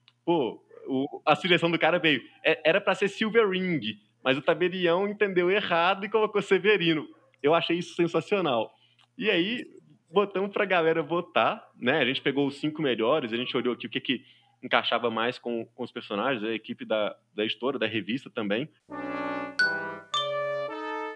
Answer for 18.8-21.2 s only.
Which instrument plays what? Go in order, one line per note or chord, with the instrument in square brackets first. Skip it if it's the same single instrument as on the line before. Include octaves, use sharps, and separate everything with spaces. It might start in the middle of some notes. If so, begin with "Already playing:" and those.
[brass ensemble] B1 C#4 D4
[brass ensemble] G#2 E3 G3 [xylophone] F#6
[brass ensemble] C#3 D5 [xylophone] D6 G7
[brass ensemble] D#4 A4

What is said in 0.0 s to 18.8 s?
pô, o, a sugestão do cara veio, é, era para ser Silver Ring, mas o tabelião entendeu errado e colocou Severino. Eu achei isso sensacional. E aí, botamos para a galera votar, né? A gente pegou os cinco melhores, a gente olhou aqui o que, que encaixava mais com, com os personagens, a equipe da, da editora, da revista também.